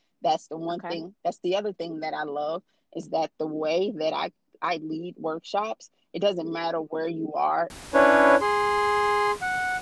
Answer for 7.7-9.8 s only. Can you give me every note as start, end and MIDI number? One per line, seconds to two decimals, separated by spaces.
7.94 8.35 61
7.94 8.35 62
7.94 8.35 64
7.94 8.35 71
7.94 8.35 73
8.41 9.31 68
8.41 9.31 84
9.42 9.77 78